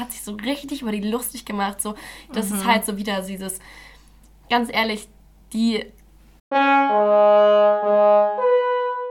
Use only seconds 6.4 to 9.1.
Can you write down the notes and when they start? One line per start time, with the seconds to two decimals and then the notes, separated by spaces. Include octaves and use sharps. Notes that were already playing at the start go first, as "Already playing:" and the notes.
6.52 C#4
6.90 G#3
7.83 G#3
8.38 B4